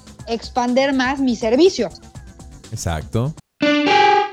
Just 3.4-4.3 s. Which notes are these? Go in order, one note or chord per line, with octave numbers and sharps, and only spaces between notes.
D4
G4 G#4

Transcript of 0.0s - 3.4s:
expander más mi servicio. Exacto.